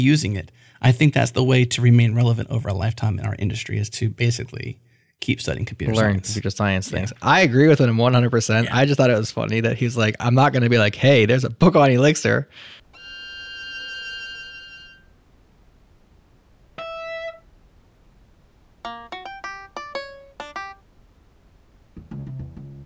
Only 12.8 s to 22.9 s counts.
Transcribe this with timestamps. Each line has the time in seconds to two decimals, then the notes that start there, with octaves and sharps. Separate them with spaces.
12.97 F6 G6
16.79 E5
18.85 A#3
19.12 F#4
19.25 G5
19.44 G4
19.77 D5
19.95 C#5
20.40 D4
20.56 G4
21.97 E2
22.11 C#2
22.27 C3
22.39 E2
22.56 C#2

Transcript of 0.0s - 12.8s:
using it. I think that's the way to remain relevant over a lifetime in our industry is to basically keep studying computer learn science. computer science things. I agree with him 100%. I just thought it was funny that he's like, I'm not going to be like, hey, there's a book on Elixir,